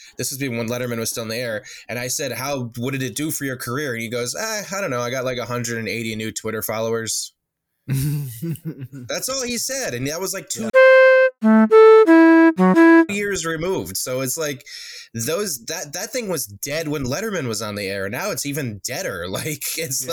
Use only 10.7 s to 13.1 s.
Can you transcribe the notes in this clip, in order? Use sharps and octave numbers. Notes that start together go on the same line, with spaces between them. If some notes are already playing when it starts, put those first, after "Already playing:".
C5
A3
A4
E4
F#3
E4